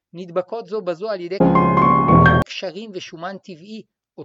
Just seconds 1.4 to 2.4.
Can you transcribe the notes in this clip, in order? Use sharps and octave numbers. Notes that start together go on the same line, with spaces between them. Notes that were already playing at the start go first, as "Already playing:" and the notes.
Already playing: C#2 C#3 F3 C4 G#5
C6
C6
C#6
E1 E2 C3 C#6
G6